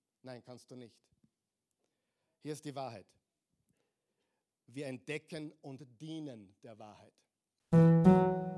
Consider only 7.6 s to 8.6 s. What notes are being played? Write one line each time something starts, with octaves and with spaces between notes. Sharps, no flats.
E3
F#3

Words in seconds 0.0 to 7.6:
Nein, kannst du nicht. Hier ist die Wahrheit. Wir entdecken und dienen der Wahrheit.